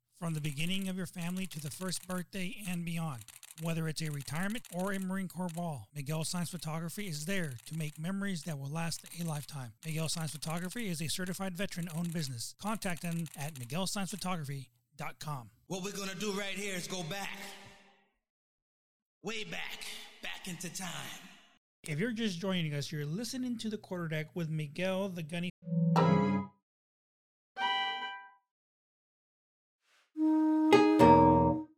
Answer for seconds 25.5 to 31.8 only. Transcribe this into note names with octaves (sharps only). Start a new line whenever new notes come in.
E3 F#3
G2 C#3 C4 E4 G#4 A#4 B5
G5 B5
D#4
G#4
B1 E2 A#3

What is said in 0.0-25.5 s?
From the beginning of your family to the first birthday and beyond. Whether it's a retirement or a Marine Corps ball, Miguel Science Photography is there to make memories that will last a lifetime. Miguel Science Photography is a certified veteran owned business. Contact them at miguelsciencephotography.com. What we're going to do right here is go back. Way back. Back into time. If you're just joining us, you're listening to the Quarter Deck with Miguel the Gunny